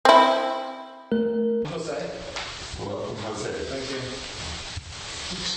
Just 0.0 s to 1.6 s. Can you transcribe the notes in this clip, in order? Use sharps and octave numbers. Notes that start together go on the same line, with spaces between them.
C4 E4
A3 A#4